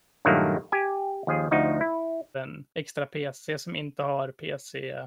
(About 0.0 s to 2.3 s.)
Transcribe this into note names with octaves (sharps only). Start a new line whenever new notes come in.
G2 A#2 D#3 F#3 A3 A#3
G4 G#5
D#2 F3 G#4
D2 F3 D#4 F#4
E4